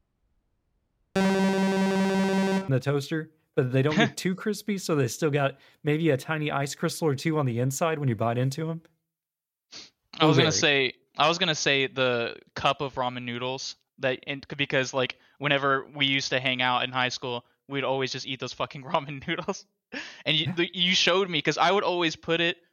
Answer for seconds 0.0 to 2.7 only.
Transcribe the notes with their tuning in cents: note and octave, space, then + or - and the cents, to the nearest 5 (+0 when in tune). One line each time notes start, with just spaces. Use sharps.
G3 -30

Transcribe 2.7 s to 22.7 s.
the toaster, but they don't get too crispy, so they still got maybe a tiny ice crystal or two on the inside when you bite into them. I was gonna say I was gonna say the cup of ramen noodles that and, because like whenever we used to hang out in high school, we'd always just eat those fucking ramen noodles. And you the, you showed me because I would always put it